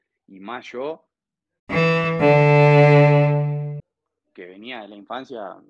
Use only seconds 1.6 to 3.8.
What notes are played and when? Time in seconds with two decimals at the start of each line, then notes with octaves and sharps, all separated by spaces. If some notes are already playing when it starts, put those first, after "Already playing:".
1.70 E3
2.20 D3